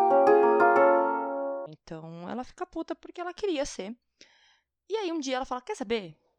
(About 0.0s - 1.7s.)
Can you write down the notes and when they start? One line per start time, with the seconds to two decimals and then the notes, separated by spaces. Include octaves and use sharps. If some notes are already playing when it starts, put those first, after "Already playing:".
Already playing: A#3 F4 G4
0.10 C#4
0.27 F4 G#4
0.43 A#3
0.60 A#3 F4
0.76 C#4 A4